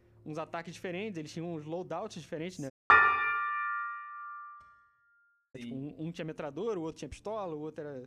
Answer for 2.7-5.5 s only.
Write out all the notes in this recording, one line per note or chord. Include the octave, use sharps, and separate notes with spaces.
D6 F6 A6 A#6 D7 D#7